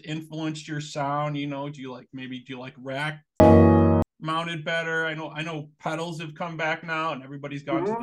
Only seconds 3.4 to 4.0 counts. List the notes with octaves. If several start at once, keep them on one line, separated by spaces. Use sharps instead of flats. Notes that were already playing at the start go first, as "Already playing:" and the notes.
Already playing: F#2 E3 A#3 C#4 D#5